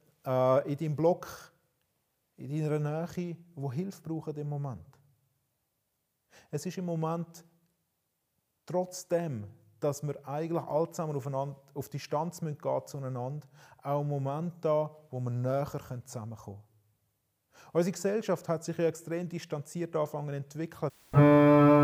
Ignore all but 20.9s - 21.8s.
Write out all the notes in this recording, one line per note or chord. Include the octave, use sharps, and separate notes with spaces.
D3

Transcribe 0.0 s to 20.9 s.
äh, in deinem Block, in deiner Nähe, die Hilfe brauchen im Moment? Es ist im Moment trotzdem dass wir eigentlich alle zusammen aufeinander, auf Distanz gehen müssen zueinander, auch ein Moment da, wo wir näher zusammenkommen können. Unsere Gesellschaft hat sich ja extrem distanziert angefangen zu entwickeln.